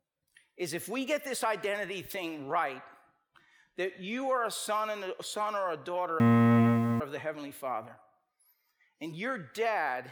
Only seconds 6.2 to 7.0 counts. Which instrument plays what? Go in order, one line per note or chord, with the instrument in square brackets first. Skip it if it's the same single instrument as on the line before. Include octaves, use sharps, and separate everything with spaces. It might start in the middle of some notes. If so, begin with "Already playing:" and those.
Already playing: [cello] A#2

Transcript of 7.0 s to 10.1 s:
of the Heavenly Father, and your dad